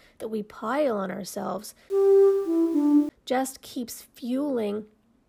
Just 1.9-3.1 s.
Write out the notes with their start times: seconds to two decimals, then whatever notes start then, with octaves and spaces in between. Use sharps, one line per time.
1.91 G4
2.46 E4
2.73 D4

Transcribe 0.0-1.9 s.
that we pile on ourselves,